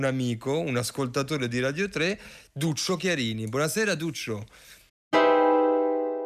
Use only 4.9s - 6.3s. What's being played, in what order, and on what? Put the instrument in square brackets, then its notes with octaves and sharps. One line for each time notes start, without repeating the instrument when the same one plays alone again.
[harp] D#4 G4 G#4 B4 C5 E5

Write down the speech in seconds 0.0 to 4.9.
amico, un ascoltatore di Radio 3, Duccio Chiarini. Buonasera Duccio.